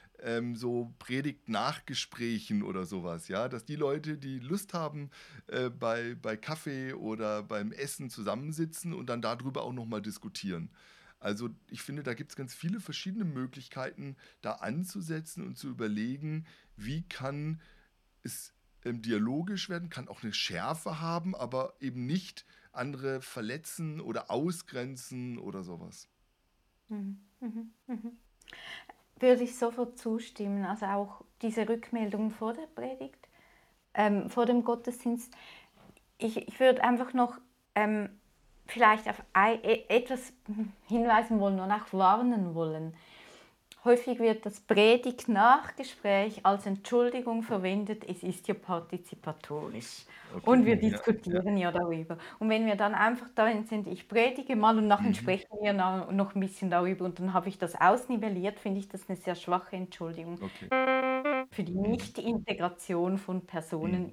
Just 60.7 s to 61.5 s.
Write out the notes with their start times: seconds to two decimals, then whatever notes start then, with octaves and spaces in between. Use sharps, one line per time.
60.72 C4
60.87 C4
61.02 C4
61.25 D4
61.32 C4